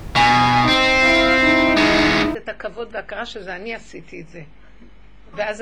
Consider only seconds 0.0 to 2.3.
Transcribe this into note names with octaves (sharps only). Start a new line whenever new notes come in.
B2 G#5
C4 D#4
E4 F5
D#4 E4
G#3 B3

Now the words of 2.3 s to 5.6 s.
את הכבוד וההכרה שזה אני עשיתי את זה. ואז